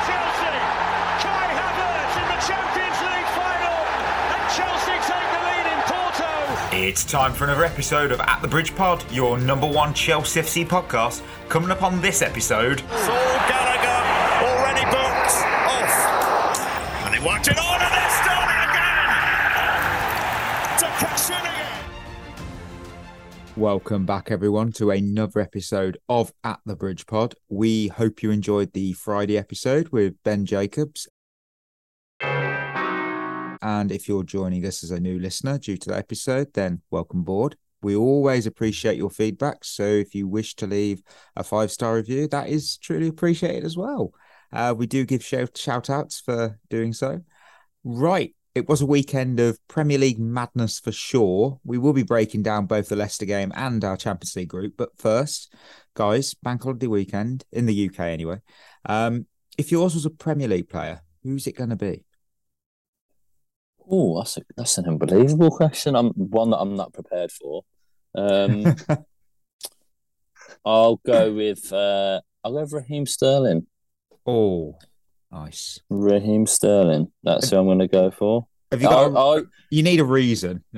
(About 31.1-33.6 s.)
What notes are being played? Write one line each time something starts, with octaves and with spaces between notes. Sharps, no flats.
C#2 C#3 G4 A4 C5
G4
C3 F#3 D#4